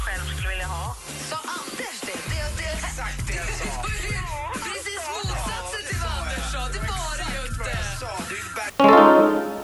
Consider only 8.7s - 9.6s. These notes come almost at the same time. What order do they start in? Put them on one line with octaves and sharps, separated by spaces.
C#4 G#3 A4 F4 D#4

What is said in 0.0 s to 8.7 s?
själv skulle vilja ha. Sa Anders det? det, det Exakt det jag sa.